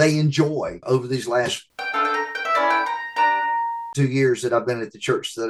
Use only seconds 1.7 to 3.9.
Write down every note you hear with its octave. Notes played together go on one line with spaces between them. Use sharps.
G5
A3 D4 A4 F5
G5
A#5
G5
E5
C#4 E4 A4 D5
G5
A#5
D4 G4 A#5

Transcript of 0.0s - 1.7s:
they enjoy over these last